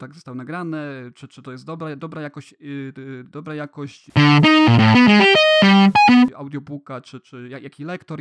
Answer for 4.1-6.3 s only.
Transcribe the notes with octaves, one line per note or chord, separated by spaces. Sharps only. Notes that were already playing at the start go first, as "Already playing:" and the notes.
D3
D#4
A#2
A2
B3
G#3
G4
D#5
G3
G#5
B3